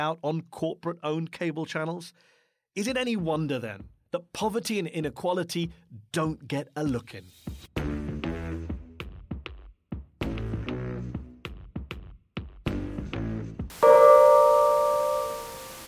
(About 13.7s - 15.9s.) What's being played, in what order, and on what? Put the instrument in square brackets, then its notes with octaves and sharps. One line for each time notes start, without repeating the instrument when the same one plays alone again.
[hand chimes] A#4 C5 D5 A#5 D6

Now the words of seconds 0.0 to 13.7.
out on corporate owned cable channels. Is it any wonder then that poverty and inequality don't get a look in?